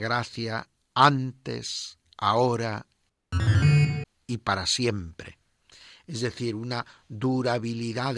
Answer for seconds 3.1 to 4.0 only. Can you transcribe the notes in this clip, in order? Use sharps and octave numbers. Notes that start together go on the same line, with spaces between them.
F2
A2
G#2
F#2
D3